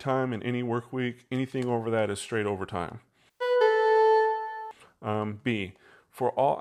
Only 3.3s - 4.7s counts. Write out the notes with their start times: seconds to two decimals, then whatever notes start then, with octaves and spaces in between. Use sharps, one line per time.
3.41 B4
3.61 A4